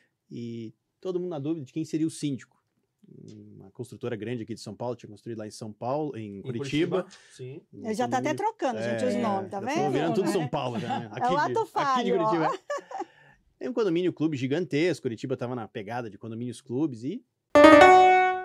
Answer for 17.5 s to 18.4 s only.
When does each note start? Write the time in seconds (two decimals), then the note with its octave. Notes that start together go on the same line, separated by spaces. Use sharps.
17.55 D4
17.64 D#4
17.72 D4
17.81 F#4